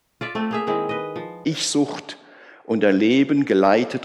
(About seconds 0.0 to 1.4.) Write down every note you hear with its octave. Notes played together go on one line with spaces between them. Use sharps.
F4 D5 E5
A3 C4
A#3 G#4 E5
D#3 G#3 C4 E4
B4 D#5
F3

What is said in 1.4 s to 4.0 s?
Ich-Sucht und ein Leben geleitet